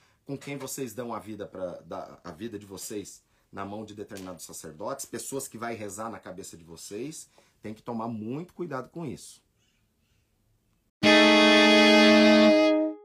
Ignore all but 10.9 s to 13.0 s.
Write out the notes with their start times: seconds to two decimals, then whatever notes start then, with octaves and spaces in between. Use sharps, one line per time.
11.04 A3 D#4 G#4